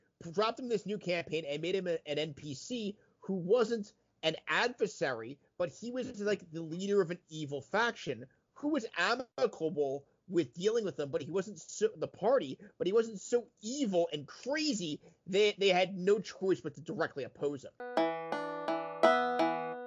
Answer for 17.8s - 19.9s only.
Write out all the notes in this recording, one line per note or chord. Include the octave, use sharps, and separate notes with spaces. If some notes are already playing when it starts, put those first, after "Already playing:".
Already playing: B3
E3
D4
E3
B3 E5
E3